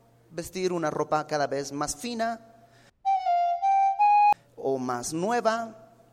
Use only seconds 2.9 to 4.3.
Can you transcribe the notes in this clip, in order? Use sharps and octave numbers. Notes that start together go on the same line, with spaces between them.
G5
F#5
F5
G5
G#5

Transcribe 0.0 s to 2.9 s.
vestir una ropa cada vez más fina